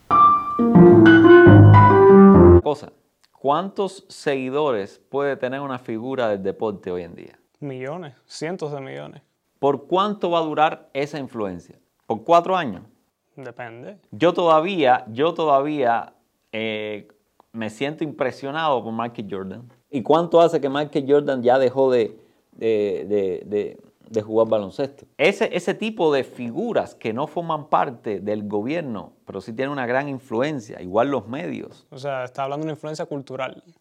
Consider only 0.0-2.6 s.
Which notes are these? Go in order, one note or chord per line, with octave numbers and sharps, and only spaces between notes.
D6
A#3
F3
A2
F#6
F4
G#1
B5
G4
G3
F2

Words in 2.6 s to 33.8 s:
cosa, ¿cuántos seguidores puede tener una figura del deporte hoy en día? Millones, cientos de millones. ¿Por cuánto va a durar esa influencia? ¿Por cuatro años? Depende. Yo todavía, yo todavía eh, me siento impresionado por Michael Jordan. ¿Y cuánto hace que Michael Jordan ya dejó de, de, jugar baloncesto? Ese, ese tipo de figuras que no forman parte del gobierno, pero sí tienen una gran influencia, igual los medios. O sea, está hablando de una influencia cultural.